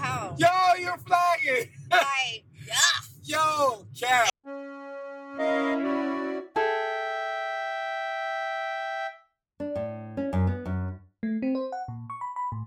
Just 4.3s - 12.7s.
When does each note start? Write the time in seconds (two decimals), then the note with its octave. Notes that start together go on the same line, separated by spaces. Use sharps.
4.46 C#4
5.39 C#4 E4 A#4 D#5 F5
5.83 F#4 D5
6.56 G#4 A4 E5 G5
9.60 D4
9.75 A2
10.17 C#4
10.33 F#2
10.47 B3
10.65 F#2
11.23 A3
11.42 C4
11.55 C5
11.72 F#5
11.88 A#2
12.10 C#6
12.21 B5
12.36 B5
12.52 A2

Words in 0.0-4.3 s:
home. Yo, you're flagging. Like, ugh, Yo, Cap.